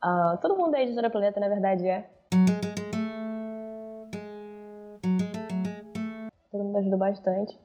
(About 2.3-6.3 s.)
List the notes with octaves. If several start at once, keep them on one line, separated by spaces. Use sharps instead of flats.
F#3
G#3
G#3
G#3
A3
G#3
F#3
G#3
A3
F#3
G#3
A3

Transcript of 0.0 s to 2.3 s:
Uh, todo mundo da Editora Planeta, na verdade, é